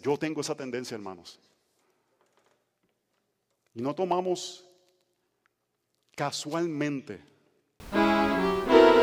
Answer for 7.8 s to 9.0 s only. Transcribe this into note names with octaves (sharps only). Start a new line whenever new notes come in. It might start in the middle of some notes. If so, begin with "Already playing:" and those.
G#3 C#4 E4 G#4
F#3 G4
B3 C4 E4 F#4 A4 A#4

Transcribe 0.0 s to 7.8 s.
Yo tengo esa tendencia, hermanos. Y no tomamos casualmente